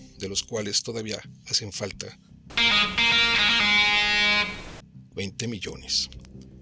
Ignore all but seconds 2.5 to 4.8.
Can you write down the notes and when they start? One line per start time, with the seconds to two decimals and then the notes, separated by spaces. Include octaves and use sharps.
2.58 A#3
2.72 G#3
2.99 A#3
3.12 A#3
3.39 G#3
3.50 A#3
3.60 G#3